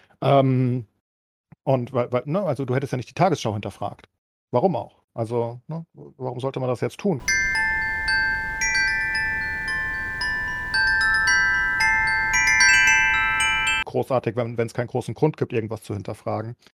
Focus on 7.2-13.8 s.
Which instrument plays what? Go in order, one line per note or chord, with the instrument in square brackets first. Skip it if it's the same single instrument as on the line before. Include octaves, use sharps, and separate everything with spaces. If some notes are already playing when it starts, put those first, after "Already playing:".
Already playing: [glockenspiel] B5
G6 A6 C7
A5 A6
G6
A5 G6
G6
A5 B6 D7
G6 B6
G6 A6
A6
A5 A6
F#6
C6 A6
G6
B5 A6
B5
A5 G6
A6
E6 A6
A6
B5 G6 B6
B5
A5 A6 C7
G6
B5 B6 D7
A6 C7
B5 G6 B6
E7
D7 F#7
A5 C7 E7
E6
A5 D7 F#7
G6 E7 G7